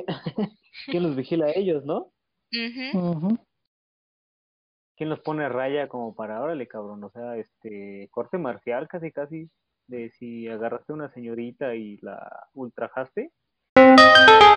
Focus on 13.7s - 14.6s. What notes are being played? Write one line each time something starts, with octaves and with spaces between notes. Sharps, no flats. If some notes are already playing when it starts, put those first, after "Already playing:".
C4
D#5
G6
A4
G#4